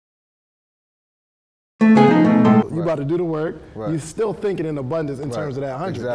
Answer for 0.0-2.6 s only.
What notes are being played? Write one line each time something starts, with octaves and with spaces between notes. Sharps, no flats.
A3
C#3 B3 G#4
F3 D#4
B2 A3
A2 G#3 A4 C6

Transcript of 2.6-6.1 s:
Right. You about to do the work. Right. You're still thinking in abundance in terms of that hundred. Exactly.